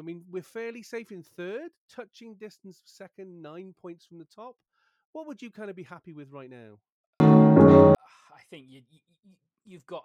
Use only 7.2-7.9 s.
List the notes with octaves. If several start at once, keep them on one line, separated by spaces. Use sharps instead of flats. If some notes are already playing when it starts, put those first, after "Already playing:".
Already playing: D#3 A3 C#4 F#4
F#2 D#3 G#3 C#4 G#4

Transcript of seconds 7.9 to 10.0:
I think you, you you've got.